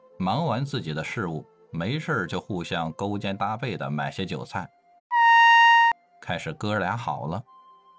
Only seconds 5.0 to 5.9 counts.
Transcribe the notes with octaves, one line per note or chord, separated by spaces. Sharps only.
A#5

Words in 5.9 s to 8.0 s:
开始哥俩好了，